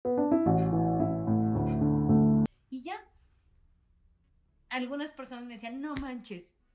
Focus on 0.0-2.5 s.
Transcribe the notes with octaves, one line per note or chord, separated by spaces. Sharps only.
B3
D4
E4
A1 F#4
E3
A1 E4
A2
D2
D3
D2 A3